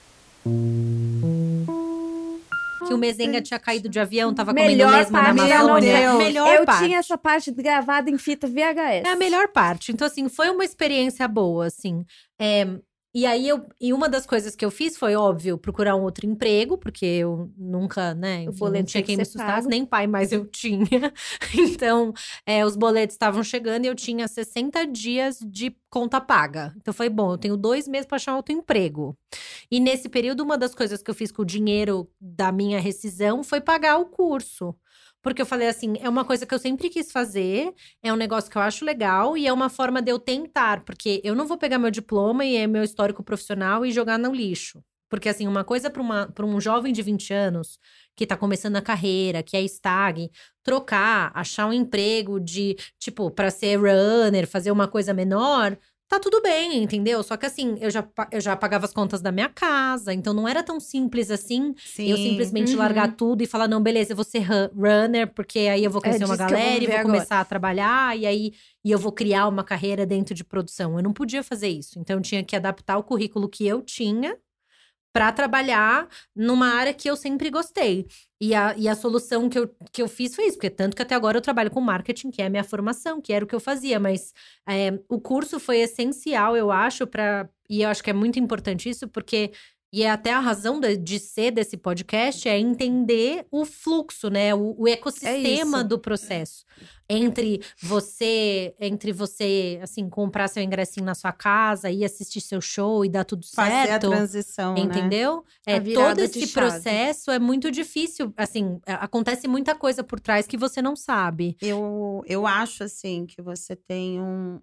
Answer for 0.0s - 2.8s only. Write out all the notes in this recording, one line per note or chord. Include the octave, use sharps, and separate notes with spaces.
A#2
E3
E4
F6